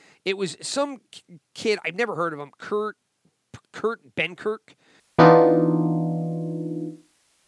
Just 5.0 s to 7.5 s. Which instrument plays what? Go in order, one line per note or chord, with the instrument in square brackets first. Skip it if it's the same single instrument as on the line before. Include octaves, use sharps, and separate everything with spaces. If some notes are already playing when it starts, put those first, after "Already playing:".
[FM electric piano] E3 B3 D4 D#4 F4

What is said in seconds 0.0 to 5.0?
It was some k- kid I've never heard of him, Kurt Kurt Benkert,